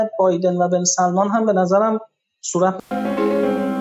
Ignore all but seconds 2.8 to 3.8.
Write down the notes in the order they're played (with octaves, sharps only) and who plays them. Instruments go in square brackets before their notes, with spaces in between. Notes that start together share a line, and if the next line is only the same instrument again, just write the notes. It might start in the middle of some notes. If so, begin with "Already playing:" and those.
[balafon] G#3 [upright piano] C4
[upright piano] C#4
[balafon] E4 G#4 C5
[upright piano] C#4
[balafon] G3 [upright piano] C4